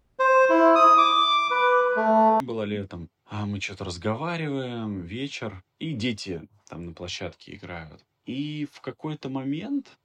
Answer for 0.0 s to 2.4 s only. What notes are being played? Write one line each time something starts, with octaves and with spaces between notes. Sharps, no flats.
C5
E4
D#6
D6
B4
A3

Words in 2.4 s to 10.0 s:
была летом. А мы что-то разговариваем, вечер. И дети там на площадке играют. И в какой-то момент